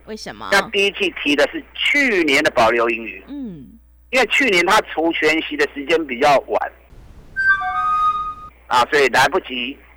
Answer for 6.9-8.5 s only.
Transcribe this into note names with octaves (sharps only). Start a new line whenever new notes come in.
G6
D6
F#5
D#6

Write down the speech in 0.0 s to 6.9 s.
为什么？那第一季提的是去年的保留盈余，嗯，因为去年它除权息的时间比较晚